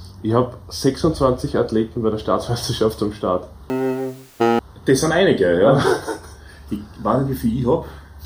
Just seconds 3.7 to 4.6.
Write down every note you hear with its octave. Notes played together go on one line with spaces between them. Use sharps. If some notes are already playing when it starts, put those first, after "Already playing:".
Already playing: C3
A#2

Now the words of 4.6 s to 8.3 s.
Das sind einige, ja. Ich weiß nicht, wie viel ich habe.